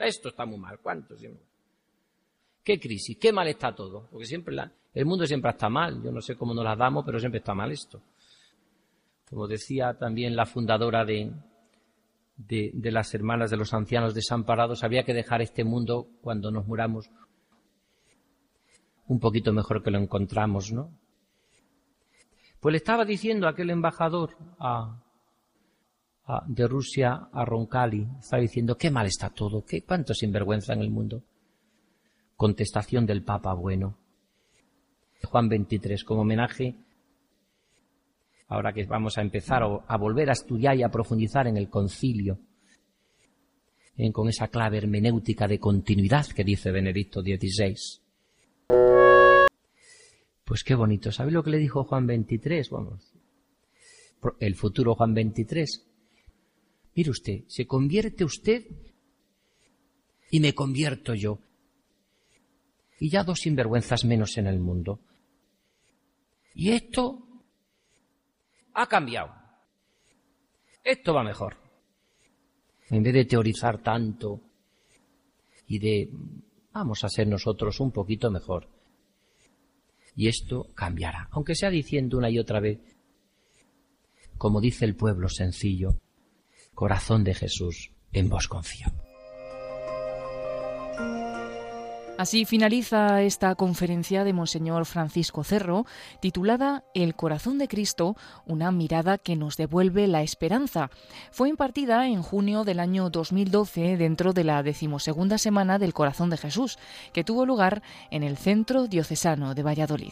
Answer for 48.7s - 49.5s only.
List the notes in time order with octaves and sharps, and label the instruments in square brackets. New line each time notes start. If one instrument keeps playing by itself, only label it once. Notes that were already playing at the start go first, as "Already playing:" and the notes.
Already playing: [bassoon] B2
[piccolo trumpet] C#5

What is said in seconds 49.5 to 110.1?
Pues qué bonito. ¿Sabe lo que le dijo Juan 23? Vamos. El futuro Juan 23. Mire usted, se convierte usted y me convierto yo y ya dos sinvergüenzas menos en el mundo. Y esto ha cambiado. Esto va mejor. En vez de teorizar tanto y de vamos a ser nosotros un poquito mejor. Y esto cambiará, aunque sea diciendo una y otra vez, como dice el pueblo sencillo, corazón de Jesús, en vos confío. Así finaliza esta conferencia de Monseñor Francisco Cerro, titulada El corazón de Cristo, una mirada que nos devuelve la esperanza. Fue impartida en junio del año 2012 dentro de la decimosegunda semana del Corazón de Jesús, que tuvo lugar en el Centro Diocesano de Valladolid.